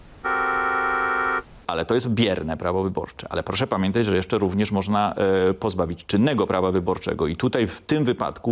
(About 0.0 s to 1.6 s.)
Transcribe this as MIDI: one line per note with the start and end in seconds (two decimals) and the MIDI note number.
0.24 1.38 60
0.24 1.38 66
0.24 1.38 67
0.24 1.38 69
0.24 1.38 70